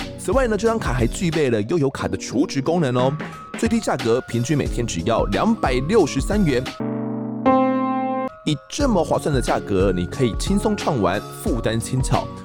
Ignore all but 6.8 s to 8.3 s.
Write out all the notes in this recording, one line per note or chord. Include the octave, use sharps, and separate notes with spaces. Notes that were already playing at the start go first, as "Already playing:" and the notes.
Already playing: B2 A3 D4
C4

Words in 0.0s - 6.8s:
此外呢，这张卡还具备了悠游卡的储值功能哦。最低价格平均每天只要两百六十三元，